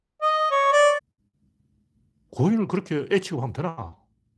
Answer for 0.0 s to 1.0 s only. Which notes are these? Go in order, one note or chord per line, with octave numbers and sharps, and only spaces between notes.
D#5
C#5
D5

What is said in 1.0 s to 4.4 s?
고인을 그렇게 애 취급하면 되나?